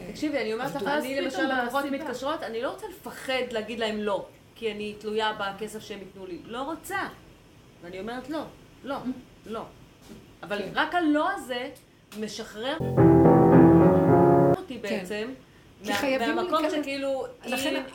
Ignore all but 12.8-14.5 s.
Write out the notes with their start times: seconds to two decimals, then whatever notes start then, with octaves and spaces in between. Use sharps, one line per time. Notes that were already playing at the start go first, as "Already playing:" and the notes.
Already playing: F1
12.97 F2 C3 E3
13.25 F1
13.52 F2 C3 E3
13.80 F#2
14.08 C#3 F3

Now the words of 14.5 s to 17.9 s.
אותי בעצם, כי מה- מהמקום להיכנס- שכאילו, לכן- היא-